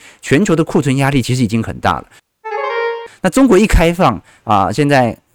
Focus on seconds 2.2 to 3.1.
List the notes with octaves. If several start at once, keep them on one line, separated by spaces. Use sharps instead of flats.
A4
G#4
C#5
C5
A#4